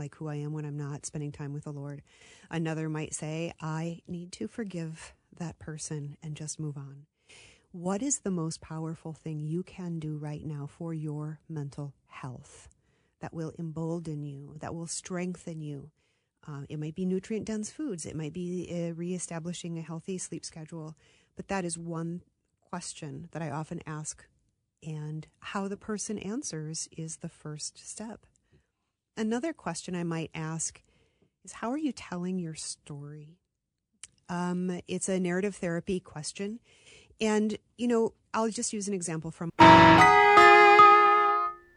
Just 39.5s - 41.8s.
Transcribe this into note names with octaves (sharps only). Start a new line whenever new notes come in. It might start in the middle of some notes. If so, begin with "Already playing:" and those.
A#1 F#2 E3 E4 A#5
G#4 F#5 D#6 B6
F4 D#6 A6
D#6